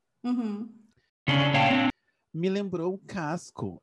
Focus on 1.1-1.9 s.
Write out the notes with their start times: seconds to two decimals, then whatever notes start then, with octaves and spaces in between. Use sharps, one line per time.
1.28 C#3 C#4 D4
1.54 A#2 C#5 F5 G5 A5
1.70 C4 D4